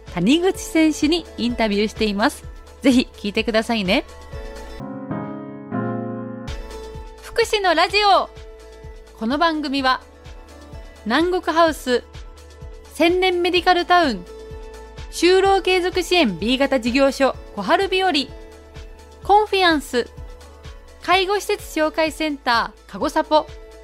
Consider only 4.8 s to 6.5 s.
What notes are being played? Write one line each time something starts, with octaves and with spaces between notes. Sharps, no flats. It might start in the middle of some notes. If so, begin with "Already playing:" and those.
Already playing: C#3 G#3 C4 F#4
C#3 G#3 D#4 G#4
A#2 G#3 C4 F4